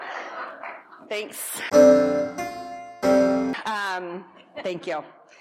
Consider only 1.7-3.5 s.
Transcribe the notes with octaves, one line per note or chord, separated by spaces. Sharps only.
F2 D3 G3 C4 D4
F4
F2 C3 G3 C4